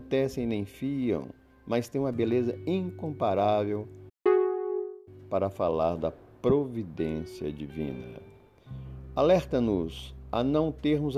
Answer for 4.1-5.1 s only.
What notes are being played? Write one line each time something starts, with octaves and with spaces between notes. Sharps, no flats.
F#4 G#4